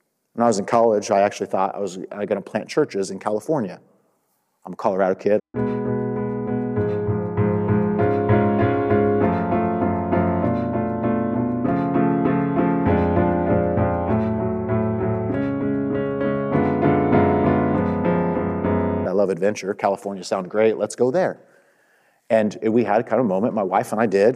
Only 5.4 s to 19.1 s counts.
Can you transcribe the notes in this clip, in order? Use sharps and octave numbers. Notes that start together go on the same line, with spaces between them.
B2 G#3 B3
B2 G#3 B3
B2 G#3 B3
B2 G#3 B3
G#2 F3 G#3
G#2 F3 G#3
G#2 F3 G#3
G#2 F3 G#3
G#2 G#3 C#4 F4
G#2 G#3 C#4 F4
G#2 G#3 C#4 F4
G#2 G#3 C#4 F4
F#2 F3 A3 F4
F#2 F3 A3 F4
F#2 F3 A3 F4
F#2 F3 A3 F4
B2 A3 D4 F4
B2 A3 D4 F4
B2 A3 D4 F4
B2 A3 D4 F4
C#3 F3 A3 F4
C#3 F3 A3 F4
C#3 F3 A3 F4
C#3 F3 A3 F4
F2 F3 G#3 D4 F4
F2 F3 G#3 D4 F4
F2 F3 G#3 D4 F4
F2 F3 G#3 D4 F4
A2 F#3 A3
A2 F#3 A3
A2 F#3 A3
A2 F#3 A3
C#3 G#3 C#4
C#3 G#3 C#4
C#3 G#3 C#4
C#3 G#3 C#4
F#2 D3 G#3 B3 F4
F#2 D3 G#3 B3 F4
F#2 D3 G#3 B3 F4
F#2 D3 G#3 B3 F4
F#2 F3 G#3 B3
F#2 F3 G#3 B3
F#2 F3 G#3 B3
F#2 F3 G#3 B3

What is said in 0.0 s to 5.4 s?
When I was in college, I actually thought I was going to plant churches in California. I'm a Colorado kid.